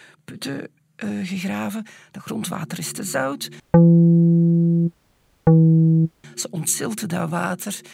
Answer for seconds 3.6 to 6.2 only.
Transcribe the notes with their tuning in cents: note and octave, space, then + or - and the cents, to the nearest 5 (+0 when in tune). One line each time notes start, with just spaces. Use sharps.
E3 +40
E3 -30